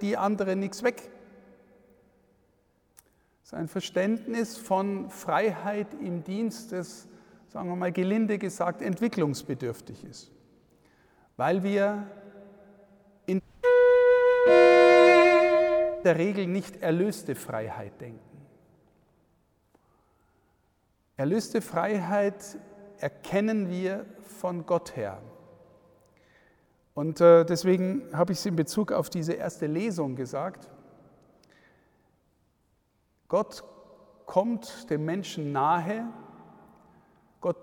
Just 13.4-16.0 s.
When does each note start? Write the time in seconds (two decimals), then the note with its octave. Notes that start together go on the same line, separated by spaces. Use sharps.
13.63 B4
14.48 F4 D#5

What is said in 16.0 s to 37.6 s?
der Regel nicht erlöste Freiheit denken. Erlöste Freiheit erkennen wir von Gott her. Und äh, deswegen habe ich es in Bezug auf diese erste Lesung gesagt. Gott kommt dem Menschen nahe. Gott